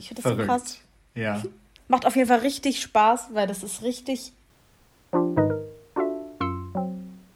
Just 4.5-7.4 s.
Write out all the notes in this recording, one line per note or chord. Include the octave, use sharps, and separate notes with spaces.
F3 D4 F4 G4
G1 G#2 D#3 D#4 B4 D#5
A#4
D4 F4 F#4 A4 E5
F#2 F4 C6 E6 C#7
F#3 C4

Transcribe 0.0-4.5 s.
Ich finde das so Verrückt. krass. Ja. Macht auf jeden Fall richtig Spaß, weil das ist richtig